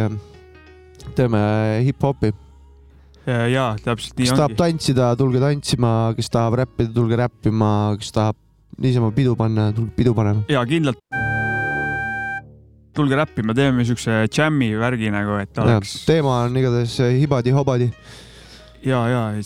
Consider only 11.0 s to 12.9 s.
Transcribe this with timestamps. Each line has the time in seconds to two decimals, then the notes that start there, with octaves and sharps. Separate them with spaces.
11.12 D2 A2 G5